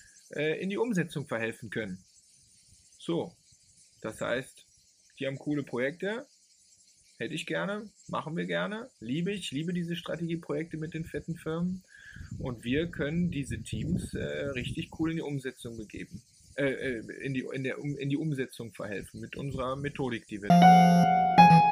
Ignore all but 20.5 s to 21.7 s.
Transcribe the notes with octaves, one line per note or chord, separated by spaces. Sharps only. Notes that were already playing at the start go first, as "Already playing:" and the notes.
Already playing: F3 F5
F#5
F3 G#5
E3